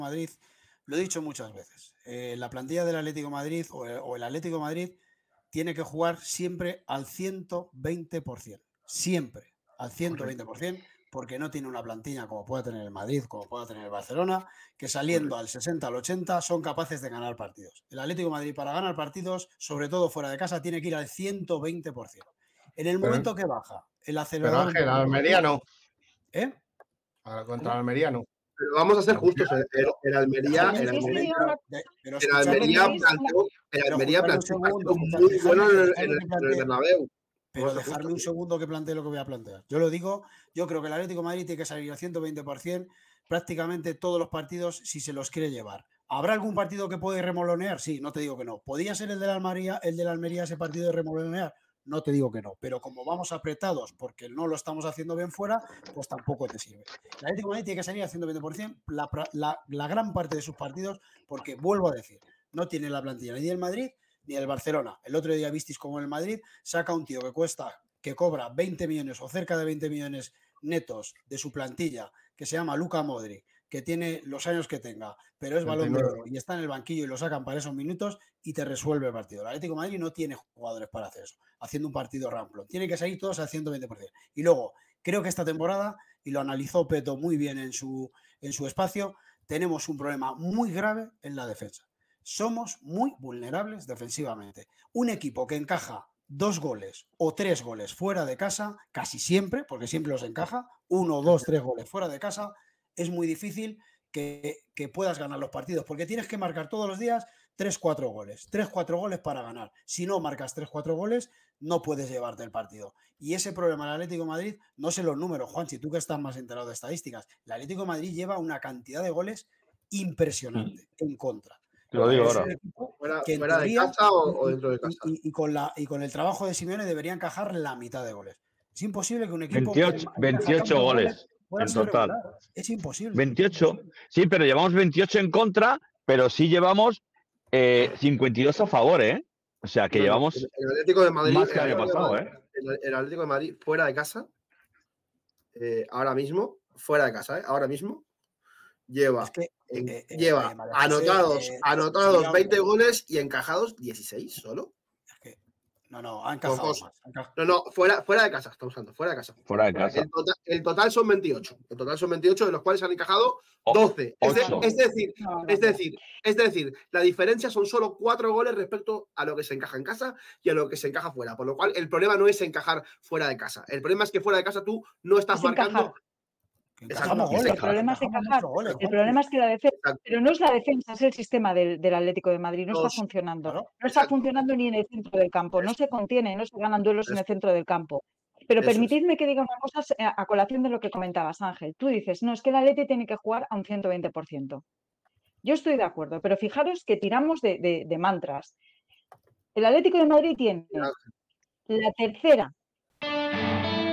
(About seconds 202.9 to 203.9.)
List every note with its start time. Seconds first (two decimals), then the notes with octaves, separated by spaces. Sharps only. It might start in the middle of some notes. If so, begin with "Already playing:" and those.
203.03 D4
203.33 G2 A3
203.64 E4